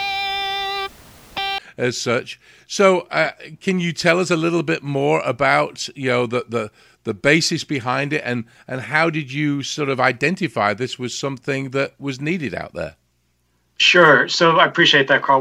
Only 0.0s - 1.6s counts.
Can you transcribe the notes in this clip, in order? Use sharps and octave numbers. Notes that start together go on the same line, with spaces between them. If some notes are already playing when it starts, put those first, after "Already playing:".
Already playing: G4
G4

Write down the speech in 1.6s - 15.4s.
as such. So, uh, can you tell us a little bit more about you know the the the basis behind it, and and how did you sort of identify this was something that was needed out there? Sure. So I appreciate that, Carl.